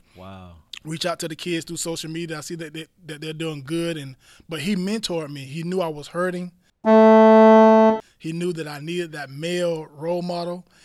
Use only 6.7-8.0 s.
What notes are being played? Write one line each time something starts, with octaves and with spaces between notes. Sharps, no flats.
A3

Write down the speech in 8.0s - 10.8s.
He knew that I needed that male role model,